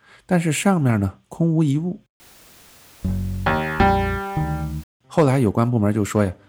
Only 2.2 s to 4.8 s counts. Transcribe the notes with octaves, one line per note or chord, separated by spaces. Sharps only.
F#1 F#2
D#2
A#1 F2 G3
D2 D#3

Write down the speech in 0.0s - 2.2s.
但是上面呢空无一物，